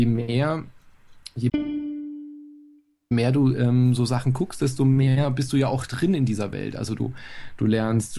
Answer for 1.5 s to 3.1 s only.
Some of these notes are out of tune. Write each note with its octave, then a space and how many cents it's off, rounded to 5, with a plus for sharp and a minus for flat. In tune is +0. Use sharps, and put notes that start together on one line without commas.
D4 +5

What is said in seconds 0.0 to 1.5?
je mehr je